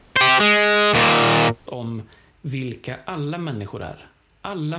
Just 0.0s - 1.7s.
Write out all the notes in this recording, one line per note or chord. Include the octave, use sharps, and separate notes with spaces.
G4 C5
G#3
D#2 A#2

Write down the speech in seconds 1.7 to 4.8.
om vilka alla människor är. Alla